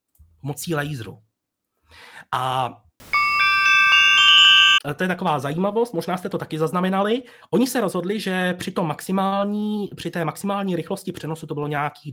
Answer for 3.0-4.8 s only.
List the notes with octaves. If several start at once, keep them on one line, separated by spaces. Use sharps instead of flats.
D6 C#7
G6 D7
G6 E7
D6 F7
D6 G7
F#7
G7
G6
F7